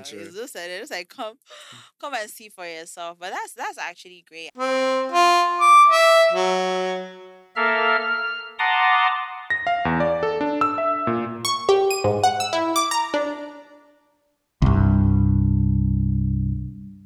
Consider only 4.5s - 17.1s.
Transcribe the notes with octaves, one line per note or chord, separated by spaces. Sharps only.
C4
F4
D6
E5
F#3
A#3 A4 A#4 E5 F5 F6
F6
F#5 A5 A#5 C6 D6 D#6
A#6
F5
E2
D5
A4
D4
E6
E5
A#2
C#6
G4
D#7
G#2
F#5
E6
E4
D6
A#5
D4
C2 G2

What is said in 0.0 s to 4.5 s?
It's just like, it's like come come and see for yourself. But that's that's actually great.